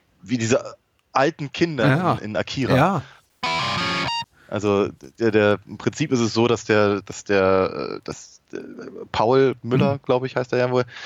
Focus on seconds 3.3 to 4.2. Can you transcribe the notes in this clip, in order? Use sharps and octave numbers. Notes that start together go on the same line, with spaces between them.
B3 E4
G2 C3
F3 C#4
B1 A#5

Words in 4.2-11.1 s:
Also der, der, im Prinzip ist es so, dass der, dass der, dass der Paul Müller, mhm. glaube ich, heißt er ja wohl,